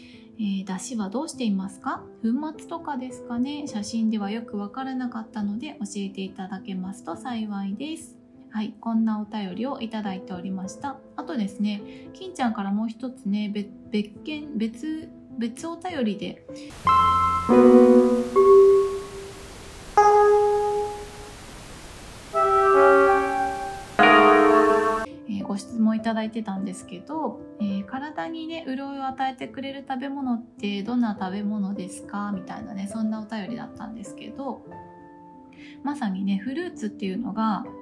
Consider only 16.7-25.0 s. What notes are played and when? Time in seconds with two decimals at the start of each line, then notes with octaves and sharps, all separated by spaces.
16.85 F2 C6 E6
17.49 A#3 B3 F#4 B4
18.36 G4
19.97 G#4
22.35 G4 E5
22.74 C#4
23.08 G5
23.99 G#3 A3 D#4 G#4 A#4 F5 F#5 D#6